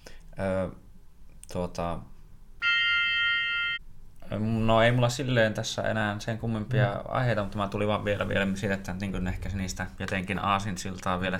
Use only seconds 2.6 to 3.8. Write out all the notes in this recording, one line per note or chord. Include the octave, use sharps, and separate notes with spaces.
F6 A#6 C7 E7 F7 G7